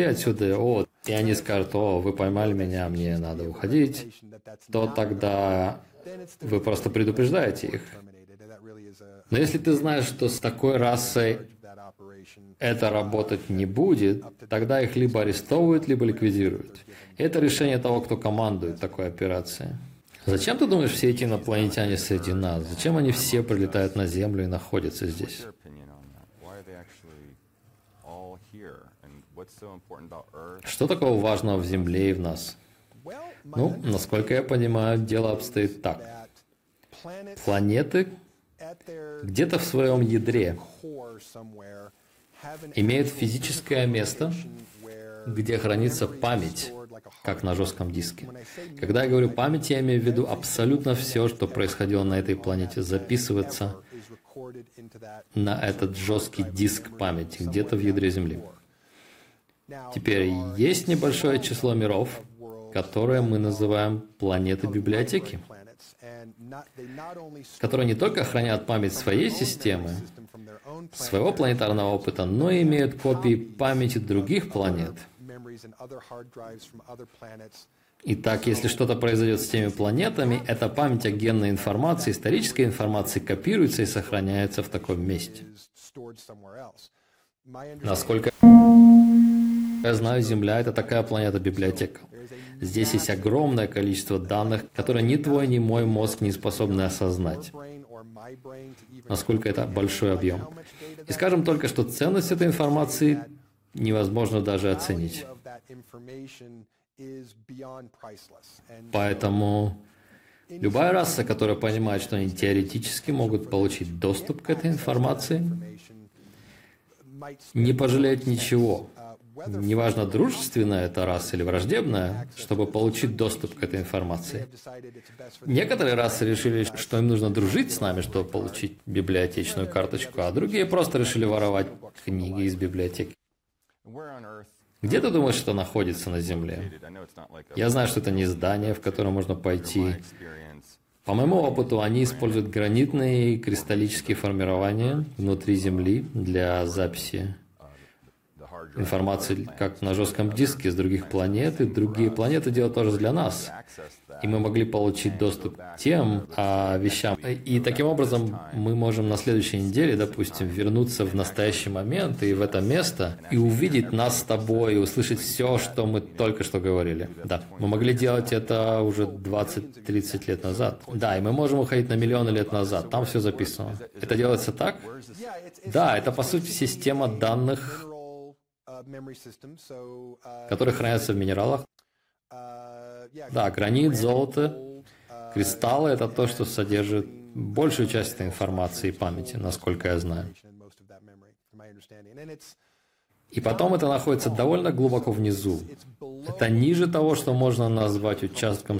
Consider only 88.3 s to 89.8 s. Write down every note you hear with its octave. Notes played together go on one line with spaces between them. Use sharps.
A#3